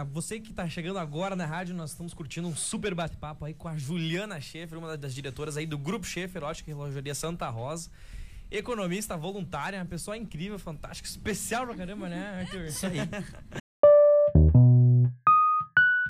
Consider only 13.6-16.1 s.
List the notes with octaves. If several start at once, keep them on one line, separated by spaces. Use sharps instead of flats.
D5
D#2
B2
D#6
F#6